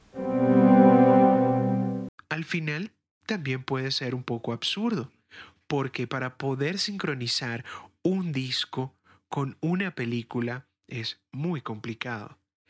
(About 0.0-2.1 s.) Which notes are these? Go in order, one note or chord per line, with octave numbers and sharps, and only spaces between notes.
B2 G3 B3 C4